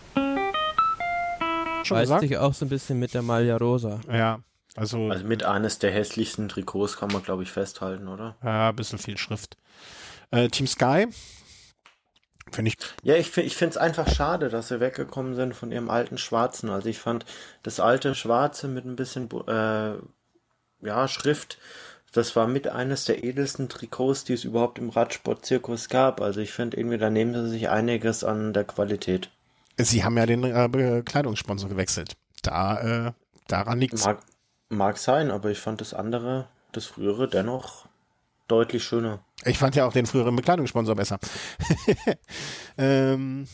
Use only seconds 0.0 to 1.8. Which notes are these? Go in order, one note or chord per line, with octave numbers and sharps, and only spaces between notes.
C#4
G4
D#5
E6
F5
E4
E4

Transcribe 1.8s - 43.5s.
schon gesagt? sich auch so ein bisschen mit der Malja Rosa. Ja. Also, also mit eines der hässlichsten Trikots kann man, glaube ich, festhalten, oder? Ja, ein bisschen viel Schrift. Äh, Team Sky. Finde ich. Ja, ich, ich finde es einfach schade, dass sie weggekommen sind von ihrem alten Schwarzen. Also ich fand das alte Schwarze mit ein bisschen äh, ja, Schrift, das war mit eines der edelsten Trikots, die es überhaupt im Radsportzirkus gab. Also ich finde irgendwie, da nehmen sie sich einiges an der Qualität. Sie haben ja den äh, Kleidungssponsor gewechselt. Da, äh, daran liegt's. Mag, mag sein, aber ich fand das andere, das frühere, dennoch deutlich schöner. Ich fand ja auch den früheren Bekleidungssponsor besser. ähm,